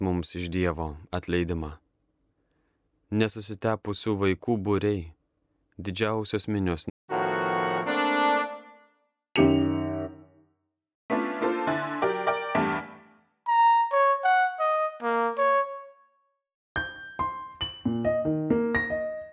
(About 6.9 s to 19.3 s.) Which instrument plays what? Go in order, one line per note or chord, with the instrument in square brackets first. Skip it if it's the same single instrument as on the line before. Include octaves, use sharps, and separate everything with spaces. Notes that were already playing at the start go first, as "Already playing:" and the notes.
[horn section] A2 D#3 F3 B3 F#4
A3 A#3 C4 D4
[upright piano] F#2 D#3 G4 C#7 F7
[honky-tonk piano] A3 B3 C#4 D4 F4
A#3 D4 F4 A4 C5
D3 E4 G#5 C6 F#6 A6
F#3 G4 A#4 D5
A#4 D5 G5
E2 G2 G3 A3 D4
[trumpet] A#5
C#5
F#5
D#5
A#3
C#5
[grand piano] G6
C6
F#7
A#2
D#5
D#3
A#3
A#6
D#5